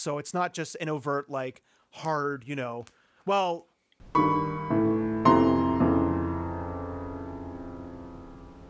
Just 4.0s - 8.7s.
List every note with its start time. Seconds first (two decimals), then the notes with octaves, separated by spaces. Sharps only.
4.15 G2 D#3 B5 C#6
4.70 A2 E3
5.25 F2 C3 E3 A#5 C6
5.80 F2 C#3 E3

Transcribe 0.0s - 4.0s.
So it's not just an overt, like hard, you know, well,